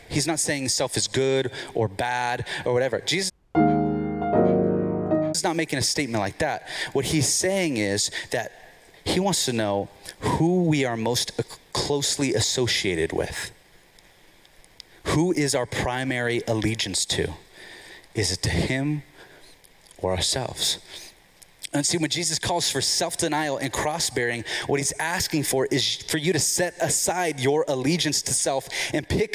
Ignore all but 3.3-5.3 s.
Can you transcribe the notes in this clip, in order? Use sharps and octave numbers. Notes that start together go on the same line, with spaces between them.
D#2 D#3 G#3 F5
F5
G#1 G#2 F#3 A#3 F4 D#5
D#3 D#5